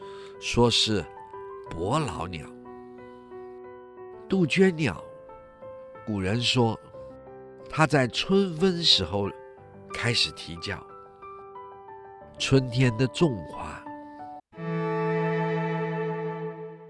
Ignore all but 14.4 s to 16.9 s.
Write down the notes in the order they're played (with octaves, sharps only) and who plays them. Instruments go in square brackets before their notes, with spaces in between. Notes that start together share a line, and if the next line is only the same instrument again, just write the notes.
[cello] E3 A4